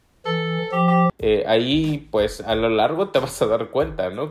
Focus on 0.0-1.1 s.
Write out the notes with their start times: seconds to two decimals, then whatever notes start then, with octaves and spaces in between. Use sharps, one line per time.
0.26 E3 A4
0.72 F3 G4
0.87 G4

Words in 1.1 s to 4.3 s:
ahí pues a lo largo te vas a dar cuenta, ¿no?